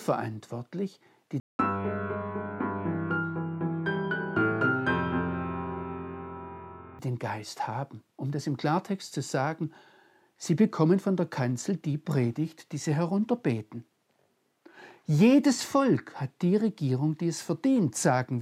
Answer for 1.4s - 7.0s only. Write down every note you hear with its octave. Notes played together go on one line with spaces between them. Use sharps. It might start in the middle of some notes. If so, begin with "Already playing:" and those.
G2 E6
G#3
G#3
G#3
G2
E3
E3 F6
E3
E3
G3 G6
G3 F#6
A2 F6
C3 F6
F2 G6
F2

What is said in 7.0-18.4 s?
den Geist haben. Um das im Klartext zu sagen, sie bekommen von der Kanzel die Predigt, die sie herunterbeten. Jedes Volk hat die Regierung, die es verdient, sagen